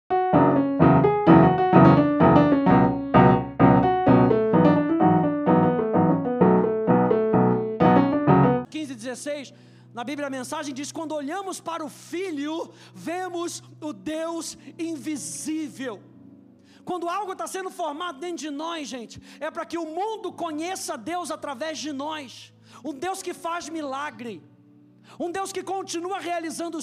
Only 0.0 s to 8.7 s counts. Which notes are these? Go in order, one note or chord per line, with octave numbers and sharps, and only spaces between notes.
F#4
F#1 F#2 C#3 F#3 D4
C#4
F#1 E2 C#3 F#3
G#4
F#1 E2 C#3 F#3 E4
F#4
F#4
F#1 E2 C#3 F#3 E4
C#4
D4
F#1 E2 C#3 F#3 E4
D4
C#4
C#2 B2 F#3
C#2 B2 F#3
C#2 B2 F#3 C#4
F#4
C#2 B2 F#3 C#4
A3
A1 G#2 F#3 B3
D4
D4
E4
A1 G#2 F#3 F#4
D4
A1 G#2 F#3 B3
B3
A3
A1 G#2 F#3 B3
C#4
B3
B1 B2 F#3 A3
A3
B1 B2 F#3 B3
A3
B1 B2 F#3
B1 B2 F#3 B3
C#4
D4
D2 C#3 F#3
B3